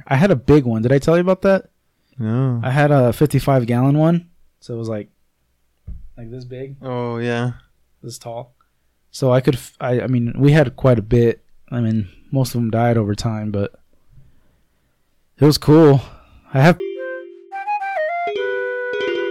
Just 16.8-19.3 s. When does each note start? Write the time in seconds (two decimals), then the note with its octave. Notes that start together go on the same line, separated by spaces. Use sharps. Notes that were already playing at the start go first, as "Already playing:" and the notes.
Already playing: F4 G4
16.96 C5
17.52 G5
17.66 G#5
17.79 G5
17.96 D#5
18.08 F5
18.27 G#4
18.36 G4 B4
18.93 G#4
19.01 G4
19.08 F4
19.15 G4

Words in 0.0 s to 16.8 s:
I had a big one. Did I tell you about that? No. I had a 55 gallon one, so it was like like this big, oh yeah. this tall. So I could, f- I, I mean, we had quite a bit. I mean, most of them died over time, but it was cool. I have